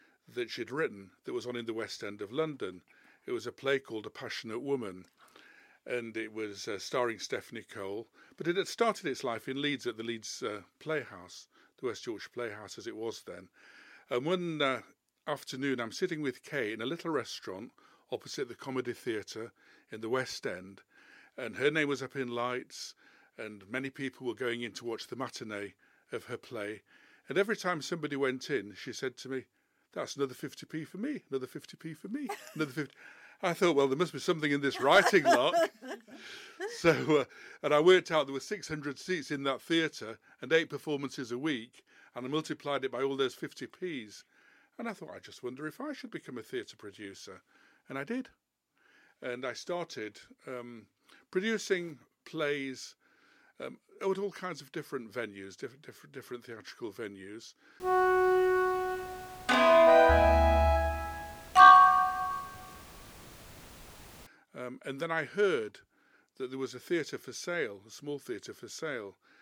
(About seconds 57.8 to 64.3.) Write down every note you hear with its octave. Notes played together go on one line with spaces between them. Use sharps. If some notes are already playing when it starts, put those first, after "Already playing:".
F#4
B3 D4 E4 C6 D#6
B4 D#5 G5
D2 E5 G#5
F#5 C#6 D6 G6